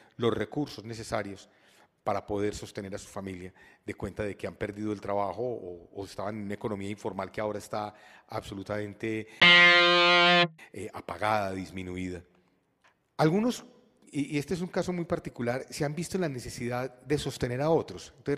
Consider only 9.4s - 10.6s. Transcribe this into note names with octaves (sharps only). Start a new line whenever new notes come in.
F3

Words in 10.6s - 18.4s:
eh, apagada, disminuida. Algunos, y este es un caso muy particular, se han visto en la necesidad de sostener a otros. Entonces